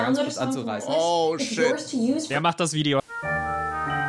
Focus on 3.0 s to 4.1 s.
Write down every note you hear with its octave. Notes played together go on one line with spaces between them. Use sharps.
A#4
D#2 D5 G5
A4
D#4
D3 G5 A#6 F#7